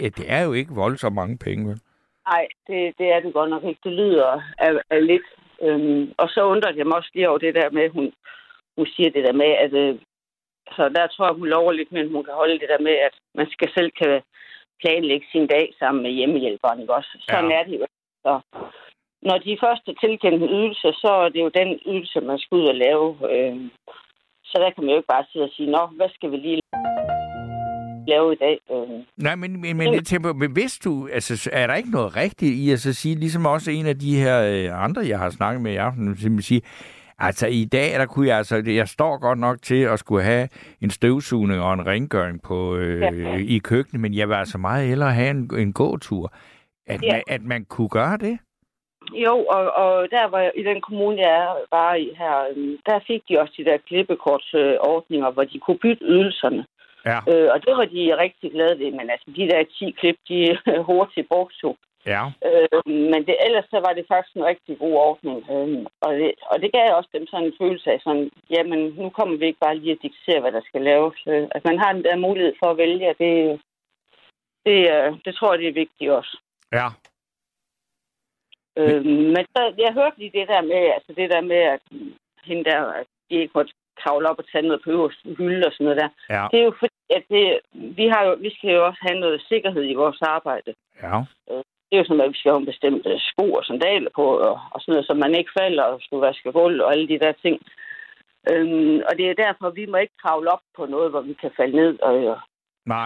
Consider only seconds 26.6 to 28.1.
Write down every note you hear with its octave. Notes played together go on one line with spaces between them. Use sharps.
A#3 G5
F5
D#5
D#2
F5
A#2
A#2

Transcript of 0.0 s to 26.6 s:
Det, det er jo ikke voldsomt mange penge, vel? Nej, det, det er det godt nok ikke. Det lyder af, af lidt. Øhm, og så undrer jeg mig også lige over det der med, at hun, hun siger det der med, at øh, så der tror jeg, hun lover lidt, men hun kan holde det der med, at man skal selv kan planlægge sin dag sammen med hjemmehjælperen, ikke også? Sådan Ja. er det jo. Så, når de først er tilkendt en ydelse, så er det jo den ydelse, man skal ud og lave. Øhm, så der kan man jo ikke bare sidde og sige, nå, hvad skal vi lige